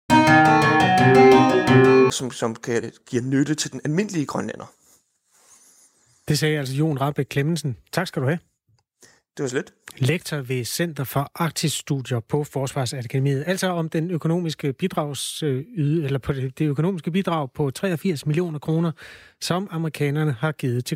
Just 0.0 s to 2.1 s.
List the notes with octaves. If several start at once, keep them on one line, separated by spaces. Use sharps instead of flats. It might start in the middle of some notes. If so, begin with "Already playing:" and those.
D#4
D#3
A3
D#3
F#3
C3
C4
D#4
F#3
C3
A3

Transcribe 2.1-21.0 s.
som, som kan give nytte til den almindelige grønlænder. Det sagde altså Jon Rabeck Klemmensen. Tak skal du have. Det var slet. Lektor ved Center for Arktisk Studier på Forsvarsakademiet. Altså om den økonomiske bidrags, eller på det, det økonomiske bidrag på 83 millioner kroner, som amerikanerne har givet til